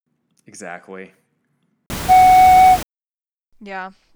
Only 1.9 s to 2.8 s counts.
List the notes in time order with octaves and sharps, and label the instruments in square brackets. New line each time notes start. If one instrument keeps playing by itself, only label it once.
[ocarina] F#5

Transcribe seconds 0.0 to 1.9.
Exactly.